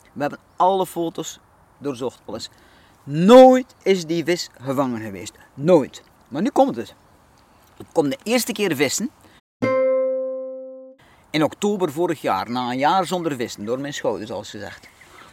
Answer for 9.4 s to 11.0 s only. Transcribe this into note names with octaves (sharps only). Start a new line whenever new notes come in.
C4 C5